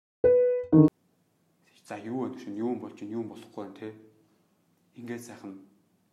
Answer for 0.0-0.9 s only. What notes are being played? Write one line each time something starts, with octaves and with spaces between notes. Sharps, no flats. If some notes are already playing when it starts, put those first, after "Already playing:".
B4
D3 D#3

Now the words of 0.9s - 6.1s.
За юу вэ гэж юм болж юм болохгүй тий. Ингээд сайхан